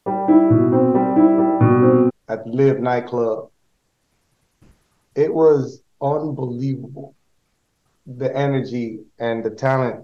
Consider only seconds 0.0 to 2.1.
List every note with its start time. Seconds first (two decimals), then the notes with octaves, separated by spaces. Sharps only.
0.06 G3
0.28 E4
0.50 B2
0.72 C4
0.94 G3
1.16 E4
1.38 G3
1.60 B2
1.82 C4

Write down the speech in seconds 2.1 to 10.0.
at the LIV nightclub. It was unbelievable, the energy and the talent